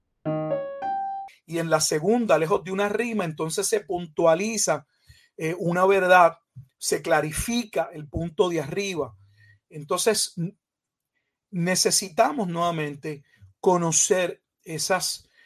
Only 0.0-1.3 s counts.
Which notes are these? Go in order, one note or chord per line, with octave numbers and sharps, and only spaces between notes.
D#3
C#5
G5